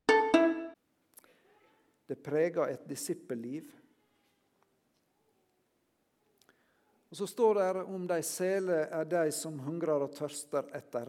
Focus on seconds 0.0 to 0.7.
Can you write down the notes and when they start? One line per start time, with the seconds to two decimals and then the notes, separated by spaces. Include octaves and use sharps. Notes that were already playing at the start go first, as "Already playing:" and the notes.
0.09 A4
0.34 E4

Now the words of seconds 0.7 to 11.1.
Det preger et disippelliv. Og Så står det om de sele er de som hungrer og tørster etter